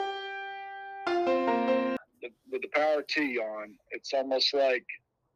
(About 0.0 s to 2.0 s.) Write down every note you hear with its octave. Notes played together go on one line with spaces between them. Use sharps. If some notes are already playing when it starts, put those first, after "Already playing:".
Already playing: G4 G5
F4 F5
C4 C5
A#3 A#4
C4 C5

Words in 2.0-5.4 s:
the, with the power T on. It's almost like